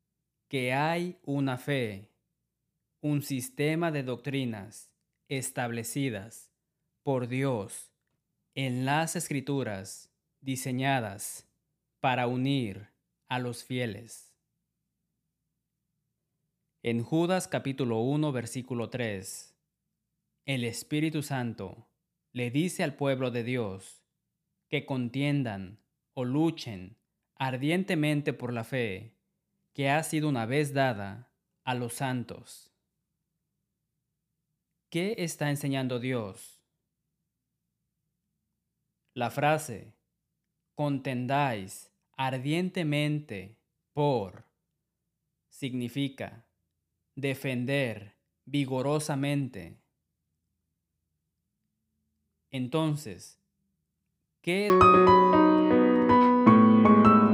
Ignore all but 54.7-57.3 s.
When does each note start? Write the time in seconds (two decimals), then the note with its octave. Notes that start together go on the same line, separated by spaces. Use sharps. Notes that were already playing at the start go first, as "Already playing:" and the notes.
Already playing: F#3 C#6
54.81 D#6
54.94 F#3
55.07 B5
55.33 D#4
55.71 B3
56.09 B3 B5
56.46 A2 C#6
56.85 G#3 C#6
57.05 E6